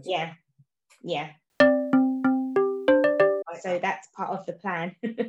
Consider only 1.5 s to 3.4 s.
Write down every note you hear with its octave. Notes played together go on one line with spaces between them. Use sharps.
C4 D5
C4
C4
G4
D4 C5
D5
G4 D5